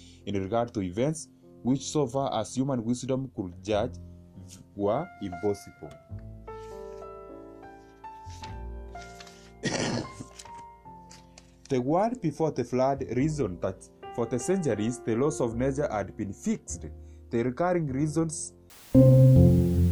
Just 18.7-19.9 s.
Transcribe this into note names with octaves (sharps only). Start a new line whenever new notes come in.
C3 C4
F2